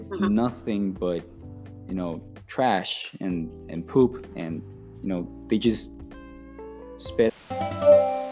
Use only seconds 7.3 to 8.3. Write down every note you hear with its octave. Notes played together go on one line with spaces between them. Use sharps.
C4
E4
E4
D4
C4